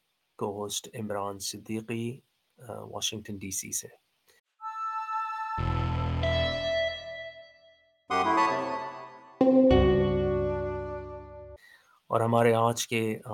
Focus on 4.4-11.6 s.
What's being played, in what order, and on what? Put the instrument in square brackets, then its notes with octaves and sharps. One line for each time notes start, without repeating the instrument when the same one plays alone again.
[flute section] A5 E6
[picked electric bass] E1
[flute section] D5 [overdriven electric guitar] E5
[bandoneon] F#2 G4 F#5 C6 D#6
A3 E4
C#5 A5 B5 D#6
C3
[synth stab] C4
[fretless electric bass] C#2 G2 [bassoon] D4 [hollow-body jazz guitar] F#4